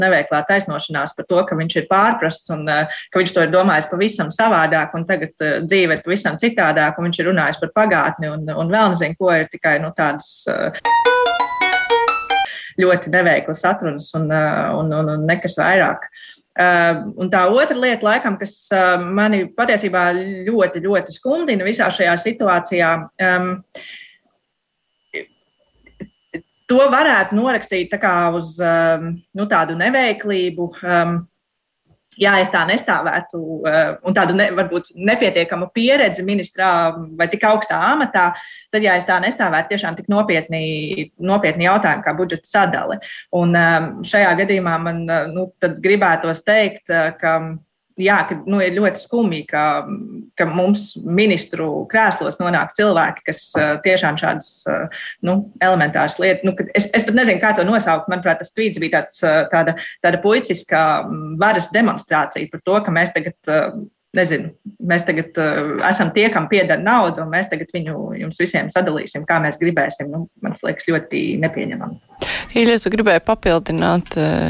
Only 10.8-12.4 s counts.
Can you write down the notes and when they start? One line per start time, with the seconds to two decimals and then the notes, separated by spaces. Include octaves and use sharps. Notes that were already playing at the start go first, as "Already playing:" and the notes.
10.85 A#5
11.05 B4
11.26 F5
11.40 B5
11.61 F#4
11.72 F#5
11.90 A#4
12.08 E6
12.30 G5